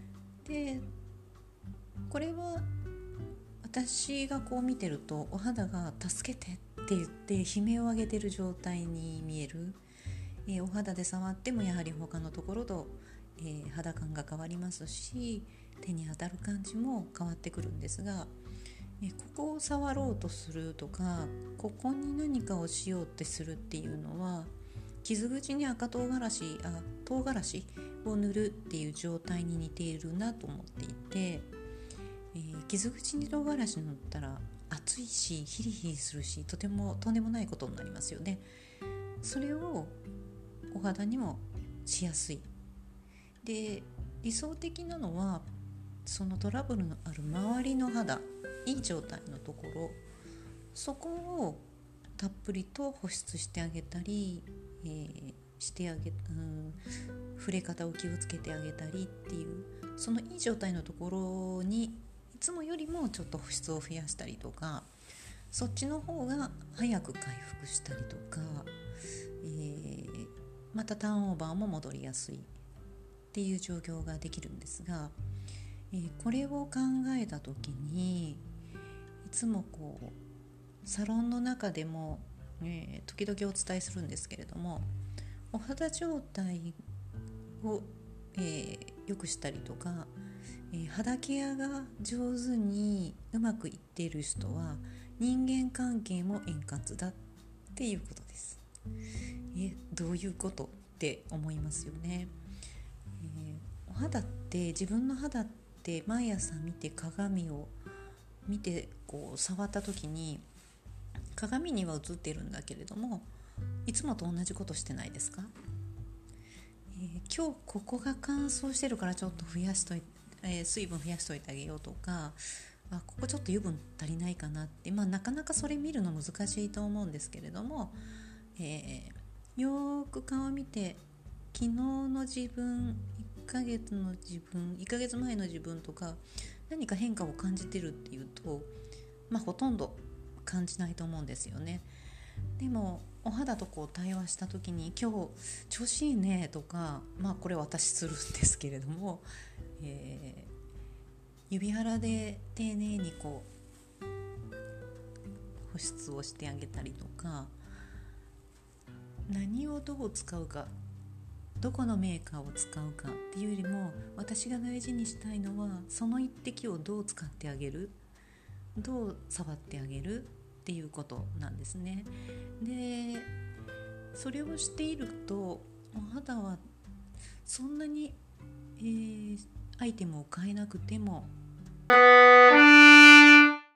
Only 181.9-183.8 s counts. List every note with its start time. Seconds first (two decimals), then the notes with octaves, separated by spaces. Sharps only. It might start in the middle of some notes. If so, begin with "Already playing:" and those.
Already playing: B3
182.51 D4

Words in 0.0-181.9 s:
でこれは私がこう見てるとお肌が「助けて」って言って悲鳴を上げてる状態に見える、えー、お肌で触ってもやはり他のところと、えー、肌感が変わりますし手に当たる感じも変わってくるんですが、えー、ここを触ろうとするとかここに何かをしようってするっていうのは傷口に赤唐辛子あ唐辛子を塗るっていう状態に似ているなと思っていて、えー、傷口に唐辛子塗ったら熱いしヒリヒリするしとてもとんでもないことになりますよね。それをお肌にもしやすい。で理想的なのはそのトラブルのある周りの肌いい状態のところそこをたっぷりと保湿してあげたりえー、してあげ、うん、触れ方を気をつけてあげたりっていうそのいい状態のところにいつもよりもちょっと保湿を増やしたりとかそっちの方が早く回復したりとか、えー、またターンオーバーも戻りやすいっていう状況ができるんですが、えー、これを考えた時にいつもこうサロンの中でもえー、時々お伝えするんですけれどもお肌状態を、えー、良くしたりとか、えー、肌ケアが上手にうまくいっている人は人間関係も円滑だっていうことです。えどういうことって思いますよね。えお肌って自分の肌って毎朝見て鏡を見てこう触った時に鏡には映ってるんだけれどもいつもと同じことしてないですか、えー、今日ここが乾燥してるからちょっと増やしといて、えー、水分増やしといてあげようとかあここちょっと油分足りないかなって、まあ、なかなかそれ見るの難しいと思うんですけれども、えー、よく顔見て昨日の自分 1ヶ月の自分1ヶ月前の自分とか 何か変化を感じてるっていうとまあほとんど感じないと思うんですよね。でもお肌とこう対話した時に「今日調子いいね」とかまあこれ私するんですけれども、えー、指腹で丁寧にこう保湿をしてあげたりとか何をどう使うかどこのメーカーを使うかっていうよりも私が大事にしたいのはその一滴をどう使ってあげるどう触ってあげるっていうことなんですね。でそれをしているとお肌はそんなに、えー、アイテムを変えなくても